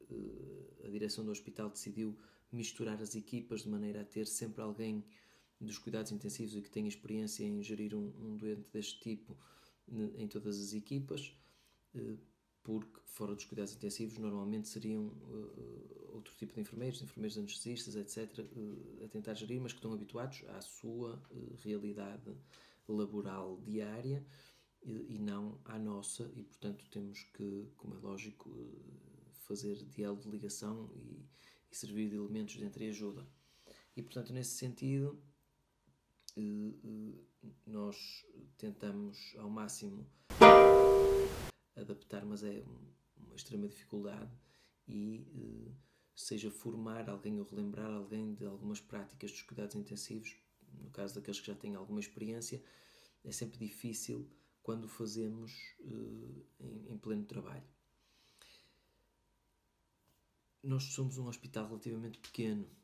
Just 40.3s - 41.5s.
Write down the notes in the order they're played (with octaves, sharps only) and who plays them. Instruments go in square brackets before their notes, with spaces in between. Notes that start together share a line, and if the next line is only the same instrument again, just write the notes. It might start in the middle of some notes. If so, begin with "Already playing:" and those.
[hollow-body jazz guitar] G4 A#4 B4 D#5 F5